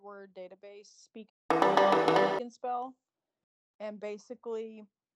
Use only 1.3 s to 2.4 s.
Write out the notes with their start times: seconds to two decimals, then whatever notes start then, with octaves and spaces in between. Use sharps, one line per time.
1.50 E3
1.62 G3
1.77 G3
1.92 E3
2.08 E3
2.16 G3